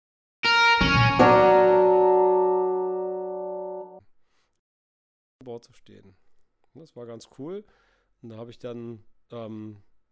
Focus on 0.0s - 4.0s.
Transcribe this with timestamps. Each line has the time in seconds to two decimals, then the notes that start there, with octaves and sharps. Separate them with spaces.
0.45 A#4
0.81 E3 C#4
0.95 A#2
1.19 F#3 D4 A#4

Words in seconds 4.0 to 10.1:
Auf dem Board zu stehen. Das war ganz cool. Und da habe ich dann ähm,